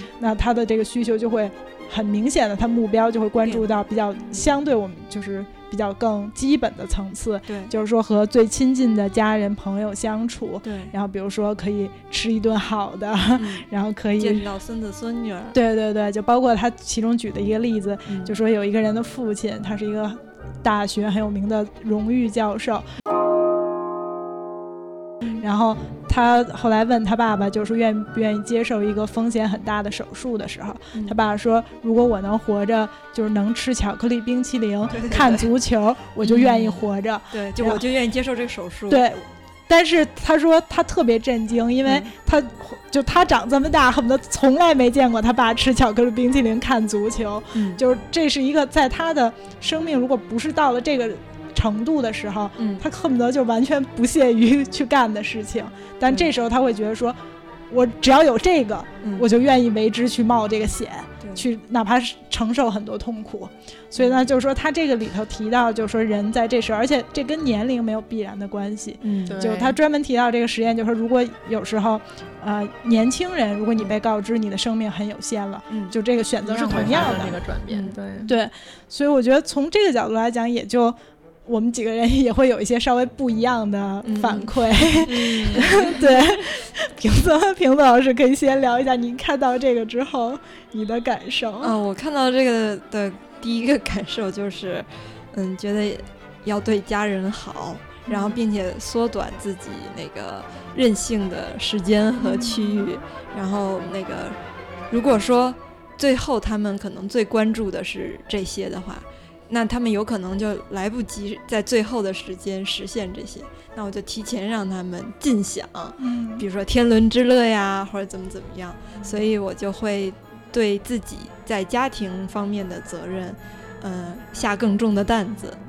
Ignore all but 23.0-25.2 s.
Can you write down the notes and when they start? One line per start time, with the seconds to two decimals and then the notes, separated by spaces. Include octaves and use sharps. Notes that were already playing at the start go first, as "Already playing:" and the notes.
23.06 F3 C4 D#4 G#4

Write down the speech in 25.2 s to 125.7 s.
然后。他后来问他爸爸，就是愿不愿意接受一个风险很大的手术的时候，他爸爸说：“如果我能活着，就是能吃巧克力冰淇淋、 看足球，我就愿意活着。对，就我就愿意接受这个手术。”对。但是他说他特别震惊，因为他就他长这么大，恨不得从来没见过他爸吃巧克力冰淇淋、看足球。嗯，就是这是一个在他的生命，如果不是到了这个程度的时候，嗯，他恨不得就完全不屑于去干的事情。但这时候他会觉得说，我只要有这个，我就愿意为之去冒这个险。去哪怕是承受很多痛苦，所以呢，就是说他这个里头提到，就是说人在这时候，而且这跟年龄没有必然的关系。嗯，就他专门提到这个实验，就是说如果有时候，呃，年轻人，如果你被告知你的生命很有限了，嗯，就这个选择是同样的。那个转变，对对，所以我觉得从这个角度来讲，也就。我们几个人也会有一些稍微不一样的反馈，对，瓶子瓶子老师可以先聊一下，您看到这个之后你的感受。啊？我看到这个的第一个感受就是，嗯，觉得要对家人好，然后并且缩短自己那个任性的时间和区域，然后那个如果说最后他们可能最关注的是这些的话。那他们有可能就来不及在最后的时间实现这些，那我就提前让他们尽享，嗯，比如说天伦之乐呀，或者怎么怎么样，所以我就会对自己在家庭方面的责任，呃，下更重的担子。